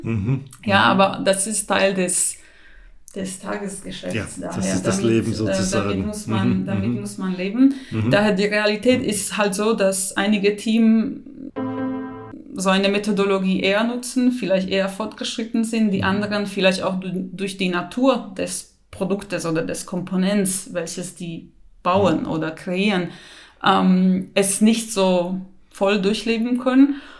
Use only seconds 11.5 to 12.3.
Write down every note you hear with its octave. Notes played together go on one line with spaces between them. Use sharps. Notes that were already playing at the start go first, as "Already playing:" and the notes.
A2 C4
C4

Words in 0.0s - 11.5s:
Mhm. Ja, aber das ist Teil des des Tagesgeschäfts. Ja, daher. das ist das damit, Leben äh, sozusagen. damit muss man, mhm. damit muss man leben. Daher die Realität ist halt so, dass einige Teams